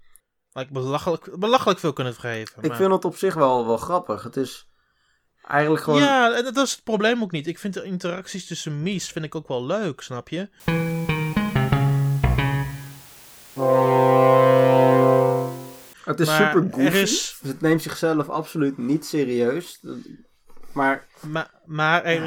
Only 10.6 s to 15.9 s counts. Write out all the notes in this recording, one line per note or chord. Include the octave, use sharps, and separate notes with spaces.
E3
D#3
G#3
C3
C#3
B1
C#3
C3 F4 B4 C5